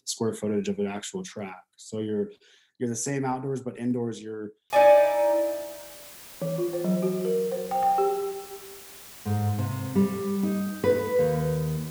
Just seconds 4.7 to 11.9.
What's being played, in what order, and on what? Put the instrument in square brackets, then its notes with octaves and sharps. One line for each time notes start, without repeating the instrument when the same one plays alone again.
[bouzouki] D#4 E4 D5 G#5
[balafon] E3
F4
C5
F#3
F#4
A#4
C5
G5
G5
G4
[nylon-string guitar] G#2
C3
G3
D#4
B4
D#2